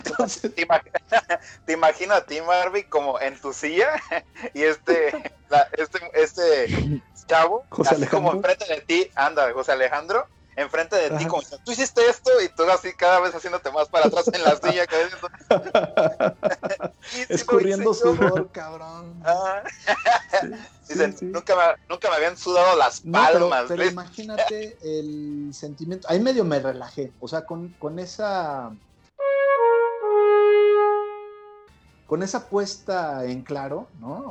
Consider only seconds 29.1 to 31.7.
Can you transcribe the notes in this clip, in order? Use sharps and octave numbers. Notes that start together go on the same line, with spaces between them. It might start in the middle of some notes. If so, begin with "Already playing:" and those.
C#5
A#4
G#4